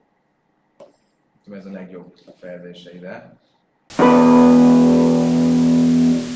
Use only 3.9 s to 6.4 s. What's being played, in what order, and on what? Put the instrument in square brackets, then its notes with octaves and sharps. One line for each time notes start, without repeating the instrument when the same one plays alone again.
[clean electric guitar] E2 B2 B4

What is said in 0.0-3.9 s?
tudom, ez a legjobb fejezése ide.